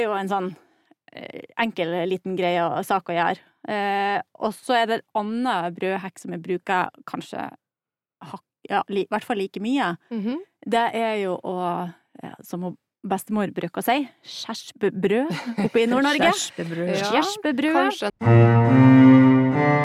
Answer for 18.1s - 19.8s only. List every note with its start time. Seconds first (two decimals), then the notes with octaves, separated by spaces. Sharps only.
18.23 A#2
18.66 C3
19.53 D3